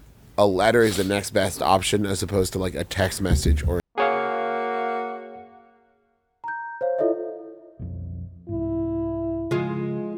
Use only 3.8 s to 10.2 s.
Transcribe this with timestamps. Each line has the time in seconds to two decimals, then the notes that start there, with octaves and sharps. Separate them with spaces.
3.98 A#3 F#4 G#4 C#5 F5
6.44 A#5 G6
6.81 C5 C#5 F5
6.99 E4 F4 A4 C#5 D#5 E5
7.79 B1 F2
8.49 C2 G#2 E4
9.51 C#3 F3 G#3 F4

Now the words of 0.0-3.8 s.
a letter is the next best option as opposed to like a text message or